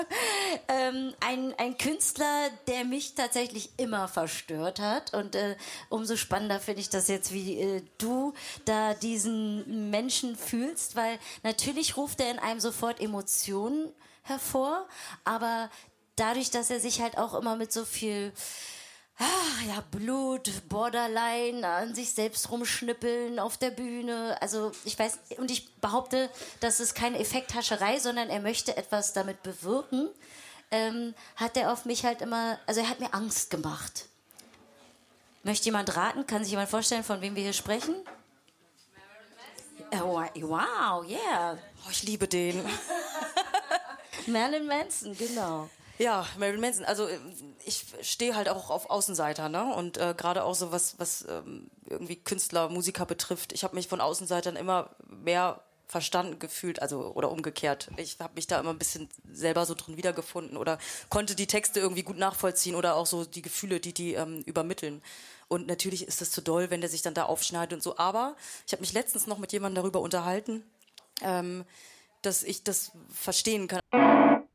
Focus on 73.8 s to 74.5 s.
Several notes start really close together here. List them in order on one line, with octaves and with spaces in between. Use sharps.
B3 C#3 E4 A3 D4